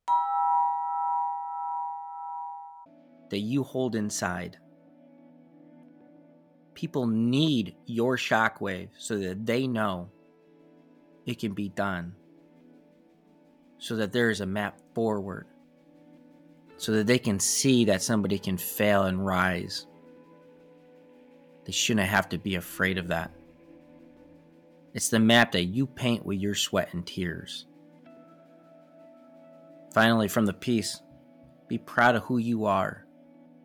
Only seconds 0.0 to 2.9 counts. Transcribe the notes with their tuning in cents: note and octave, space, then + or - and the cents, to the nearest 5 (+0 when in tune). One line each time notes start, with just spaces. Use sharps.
G5 +40 B5 -45 E6 +0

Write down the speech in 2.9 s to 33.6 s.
that you hold inside. People need your shockwave so that they know it can be done. So that there is a map forward. So that they can see that somebody can fail and rise. They shouldn't have to be afraid of that. It's the map that you paint with your sweat and tears. Finally, from the piece, be proud of who you are.